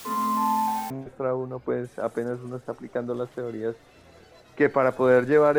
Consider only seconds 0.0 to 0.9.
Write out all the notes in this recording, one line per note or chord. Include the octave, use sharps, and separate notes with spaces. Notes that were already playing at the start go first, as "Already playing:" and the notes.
A3 C4 A4 C6
A5
G5